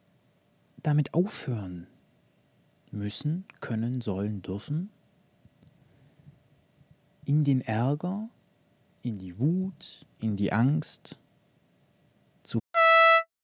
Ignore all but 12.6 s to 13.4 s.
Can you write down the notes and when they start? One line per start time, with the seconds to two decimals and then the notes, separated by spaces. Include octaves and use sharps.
12.76 E5